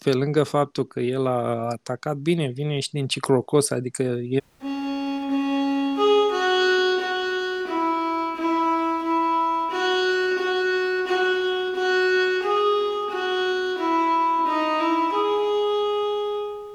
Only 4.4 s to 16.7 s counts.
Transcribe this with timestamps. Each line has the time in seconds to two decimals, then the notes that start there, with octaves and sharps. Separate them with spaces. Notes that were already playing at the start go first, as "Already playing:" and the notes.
4.62 C#4
5.30 C#4
5.97 G#4
6.31 F#4
7.00 F#4
7.67 E4
8.36 E4
9.03 E4
9.71 F#4
10.38 F#4
11.07 F#4
11.75 F#4
12.42 G#4
13.10 F#4
13.78 E4
14.46 D#4
14.79 E4
15.14 G#4